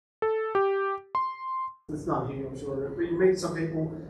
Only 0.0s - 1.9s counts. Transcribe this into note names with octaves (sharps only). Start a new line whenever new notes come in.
A4
G4
C6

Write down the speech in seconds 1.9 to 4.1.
There's none here, I'm sure, but you meet some people